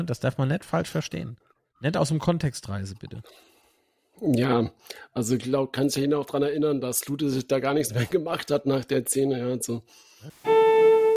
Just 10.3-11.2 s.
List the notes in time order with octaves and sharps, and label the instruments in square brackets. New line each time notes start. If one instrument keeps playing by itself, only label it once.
[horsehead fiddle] A4